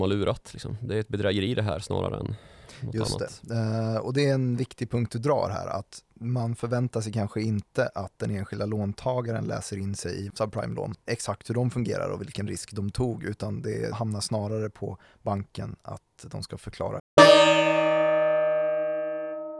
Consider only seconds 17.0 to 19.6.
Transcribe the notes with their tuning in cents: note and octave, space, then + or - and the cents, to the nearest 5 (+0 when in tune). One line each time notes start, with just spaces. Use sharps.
D#3 +40 D#4 -25 D5 -30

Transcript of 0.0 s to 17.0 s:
har lurat. Liksom. Det är ett bedrägeri det här snarare än något Just annat. det. Eh, och det är en viktig punkt du drar här, att man förväntar sig kanske inte att den enskilda låntagaren läser in sig i subprime-lån, exakt hur de fungerar och vilken risk de tog, utan det hamnar snarare på banken att de ska förklara